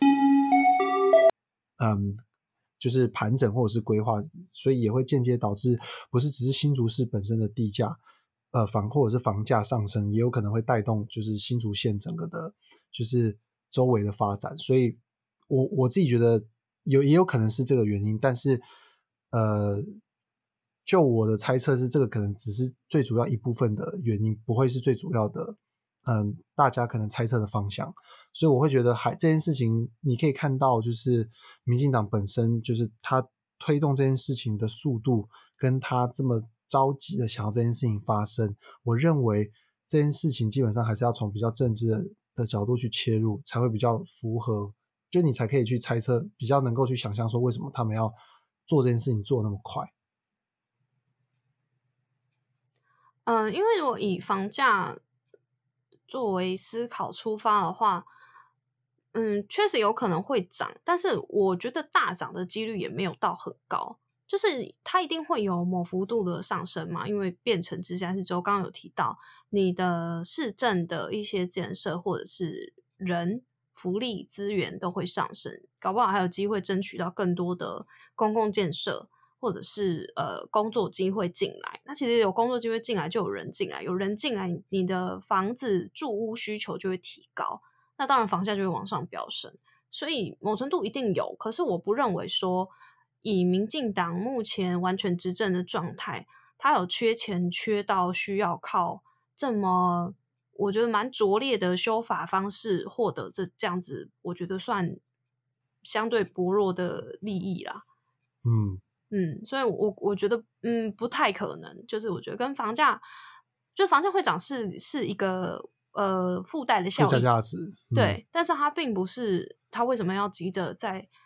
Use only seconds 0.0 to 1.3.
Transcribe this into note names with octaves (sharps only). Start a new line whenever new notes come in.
C#4
F#5
G4
E5